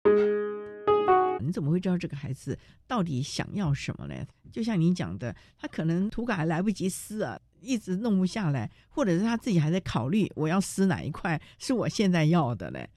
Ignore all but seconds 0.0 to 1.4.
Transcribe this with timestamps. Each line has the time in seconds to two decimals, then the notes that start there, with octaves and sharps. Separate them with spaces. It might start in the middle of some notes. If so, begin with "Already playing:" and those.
0.05 G#3
0.87 G#4
1.08 F#4